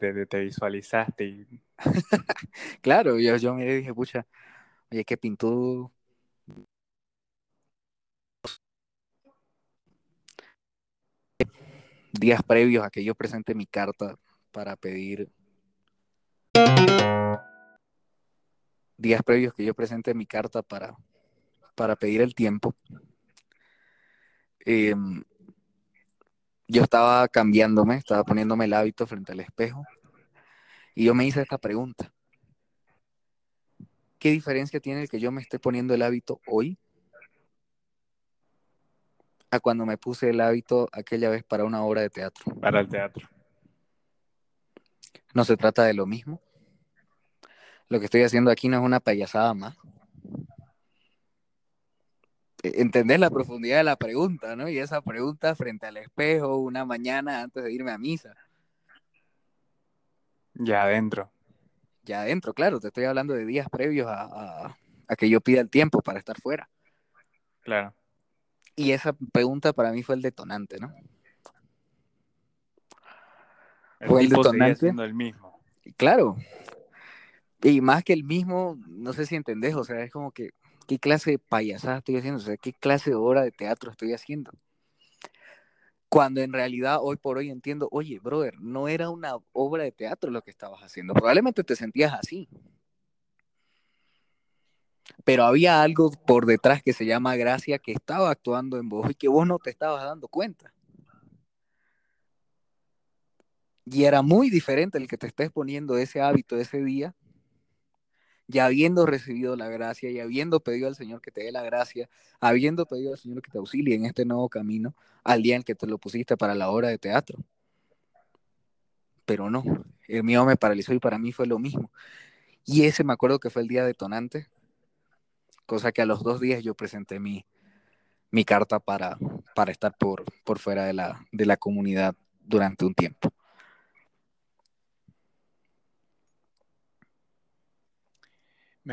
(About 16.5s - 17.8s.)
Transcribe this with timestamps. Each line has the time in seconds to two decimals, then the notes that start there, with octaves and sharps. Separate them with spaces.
16.55 A#3
16.66 C3
16.77 F#3
16.88 G3
16.98 G#2